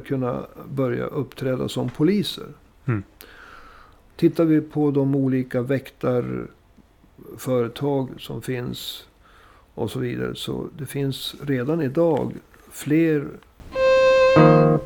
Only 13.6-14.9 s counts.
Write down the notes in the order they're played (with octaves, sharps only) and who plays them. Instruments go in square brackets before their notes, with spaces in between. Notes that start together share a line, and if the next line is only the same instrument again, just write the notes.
[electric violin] C5
[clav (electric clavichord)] D#3 F3 A#3